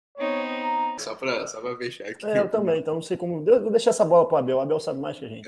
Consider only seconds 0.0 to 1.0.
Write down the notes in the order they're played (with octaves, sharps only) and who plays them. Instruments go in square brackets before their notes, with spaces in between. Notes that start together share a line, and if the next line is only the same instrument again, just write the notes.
[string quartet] B3 C4 D#4 [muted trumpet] C#5
[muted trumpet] A#5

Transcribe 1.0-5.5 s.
Só pra, só pra fechar aqui. É, eu também, então não sei como. Deu- Vou deixar essa bola pro Abel. O Abel sabe mais que a gente.